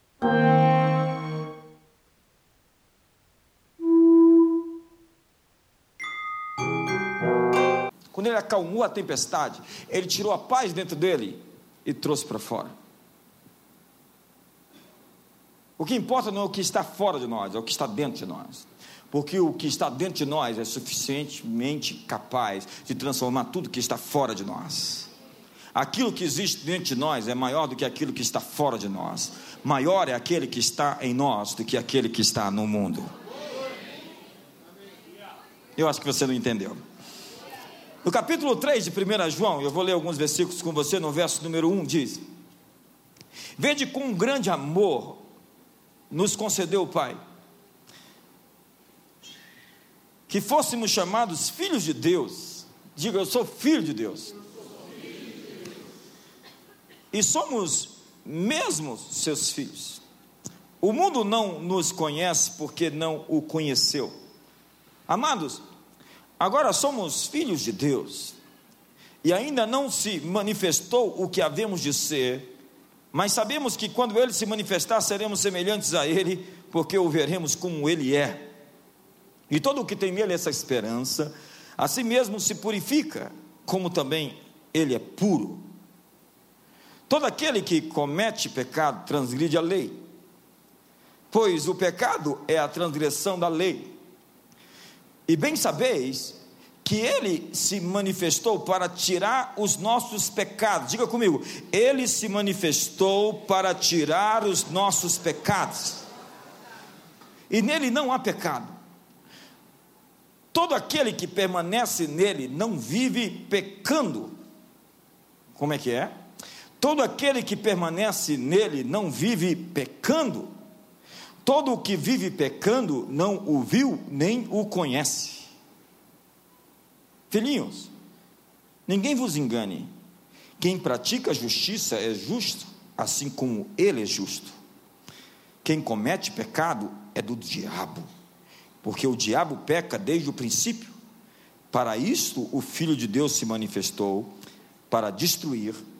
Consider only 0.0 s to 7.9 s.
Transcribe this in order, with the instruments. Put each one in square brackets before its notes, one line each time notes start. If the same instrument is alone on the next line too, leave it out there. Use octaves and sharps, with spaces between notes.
[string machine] D#3 C#6 [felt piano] A#3 [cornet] C4 [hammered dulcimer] G5
[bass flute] E4
[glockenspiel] D#6 B6 C7
[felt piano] C3 E3 G#3 [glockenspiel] G#5 D6 D7
[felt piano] G3 F#4 [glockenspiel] D6 G6 C7
[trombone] B2 [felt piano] F3 A#4 E5
[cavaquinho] G4 C5 [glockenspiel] D7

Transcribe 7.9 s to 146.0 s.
Quando ele acalmou a tempestade, ele tirou a paz dentro dele e trouxe para fora. O que importa não é o que está fora de nós, é o que está dentro de nós. Porque o que está dentro de nós é suficientemente capaz de transformar tudo que está fora de nós. Aquilo que existe dentro de nós é maior do que aquilo que está fora de nós. Maior é aquele que está em nós do que aquele que está no mundo. Eu acho que você não entendeu. No capítulo 3 de 1 João, eu vou ler alguns versículos com você, no verso número 1 diz: Vede com um grande amor nos concedeu o Pai, que fôssemos chamados filhos de Deus. Diga, eu sou filho de Deus. E somos mesmo seus filhos. O mundo não nos conhece porque não o conheceu. Amados, Agora somos filhos de Deus, e ainda não se manifestou o que havemos de ser, mas sabemos que quando Ele se manifestar, seremos semelhantes a Ele, porque o veremos como Ele é. E todo o que tem nele essa esperança, a si mesmo se purifica, como também Ele é puro. Todo aquele que comete pecado transgride a lei, pois o pecado é a transgressão da lei. E bem sabeis que ele se manifestou para tirar os nossos pecados. Diga comigo, ele se manifestou para tirar os nossos pecados. E nele não há pecado. Todo aquele que permanece nele não vive pecando. Como é que é? Todo aquele que permanece nele não vive pecando. Todo o que vive pecando não o viu nem o conhece. Filhinhos, ninguém vos engane. Quem pratica justiça é justo, assim como ele é justo. Quem comete pecado é do diabo, porque o diabo peca desde o princípio. Para isto o Filho de Deus se manifestou para destruir